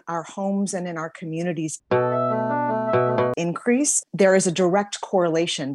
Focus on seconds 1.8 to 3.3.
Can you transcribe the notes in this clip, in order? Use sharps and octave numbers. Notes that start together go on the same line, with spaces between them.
B2 A4
E5
A3
D4
A3
E5
B2
A3
B2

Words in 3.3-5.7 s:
increase, there is a direct correlation